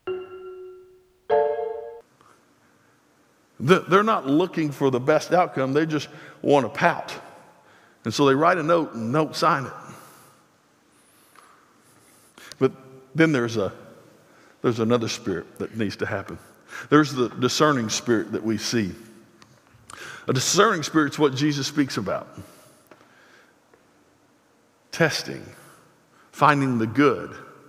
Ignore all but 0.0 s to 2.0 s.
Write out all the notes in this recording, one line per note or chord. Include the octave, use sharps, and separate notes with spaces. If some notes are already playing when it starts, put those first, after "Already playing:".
F#4
A4 A#4 D5 F5 A5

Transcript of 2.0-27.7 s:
They're not looking for the best outcome, they just want to pout. And so they write a note and don't sign it. But then there's, a, there's another spirit that needs to happen. There's the discerning spirit that we see. A discerning spirit is what Jesus speaks about testing, finding the good,